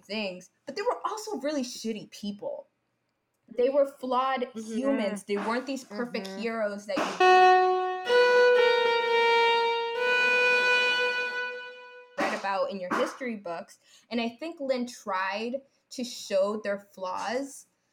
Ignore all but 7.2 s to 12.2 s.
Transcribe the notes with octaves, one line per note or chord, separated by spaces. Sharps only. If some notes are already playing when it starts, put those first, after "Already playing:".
Already playing: F#4
B4
A#4
A#4
B4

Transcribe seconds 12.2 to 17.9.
read about in your history books and i think lin tried to show their flaws